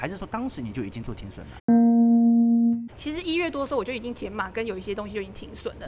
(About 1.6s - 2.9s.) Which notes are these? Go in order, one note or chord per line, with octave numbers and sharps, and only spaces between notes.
A#3